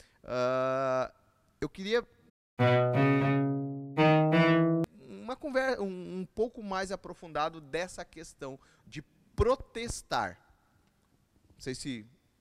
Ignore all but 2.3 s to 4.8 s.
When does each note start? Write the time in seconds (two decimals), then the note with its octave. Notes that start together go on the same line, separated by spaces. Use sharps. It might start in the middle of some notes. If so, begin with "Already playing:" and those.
2.59 B2
2.94 C#3
3.98 D#3
4.32 E3